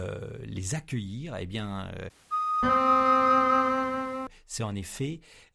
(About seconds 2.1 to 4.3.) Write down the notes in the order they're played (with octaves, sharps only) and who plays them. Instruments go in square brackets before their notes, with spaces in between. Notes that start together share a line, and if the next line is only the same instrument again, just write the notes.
[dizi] D#6
[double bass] C4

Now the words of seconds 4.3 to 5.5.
c'est en effet